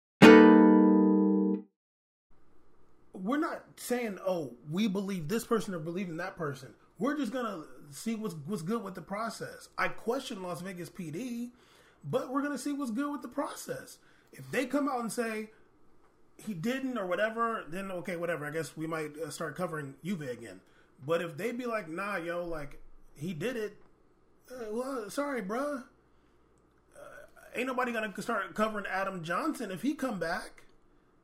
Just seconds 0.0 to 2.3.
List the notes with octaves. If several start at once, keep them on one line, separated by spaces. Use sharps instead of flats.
G3 A#3 D#4 A4 B4